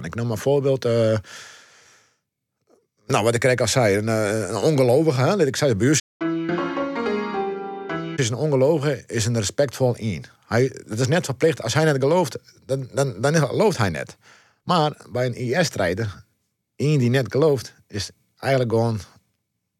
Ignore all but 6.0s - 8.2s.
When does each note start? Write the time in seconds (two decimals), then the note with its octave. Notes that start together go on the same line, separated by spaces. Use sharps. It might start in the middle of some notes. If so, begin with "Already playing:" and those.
6.21 E3 E4
6.49 F3 F4
6.58 C#4 C#5
6.76 C#4 C#5
6.95 A#3 A#4
7.06 G#3 G#4
7.34 G3 G4
7.89 E3 E4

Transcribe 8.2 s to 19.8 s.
is een ongelovige, is een respectvol in. Hij, het is net verplicht, als hij net gelooft, dan, dan, dan gelooft hij net. Maar bij een IS-strijder, één die net gelooft, is eigenlijk gewoon.